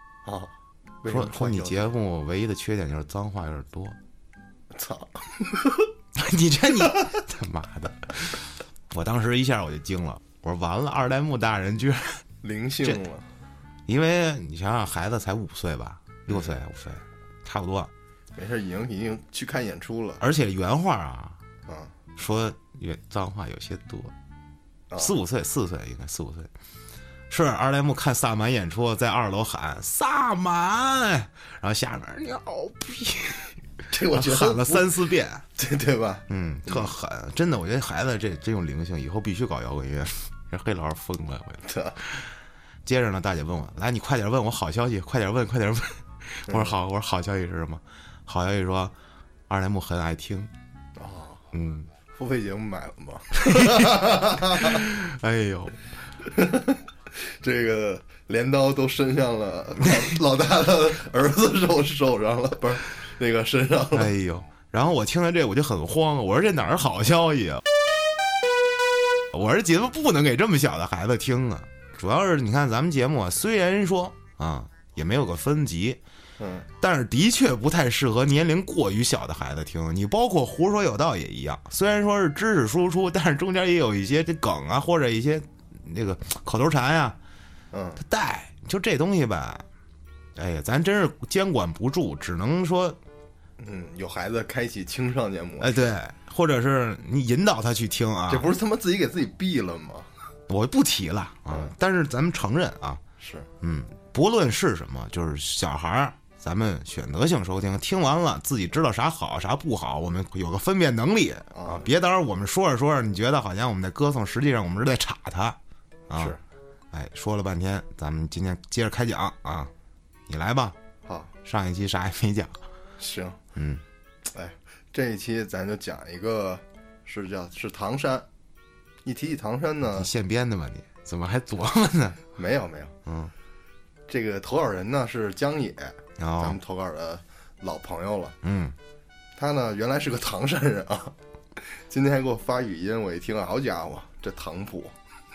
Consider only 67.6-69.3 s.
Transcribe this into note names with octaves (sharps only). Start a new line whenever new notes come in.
D5
D#5
G5
B4
B4